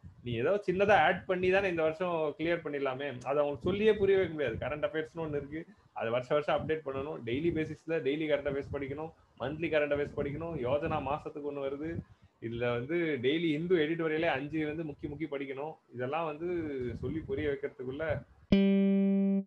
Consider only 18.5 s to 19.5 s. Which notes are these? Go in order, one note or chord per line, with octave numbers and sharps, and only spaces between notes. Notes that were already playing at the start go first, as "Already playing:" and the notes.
G3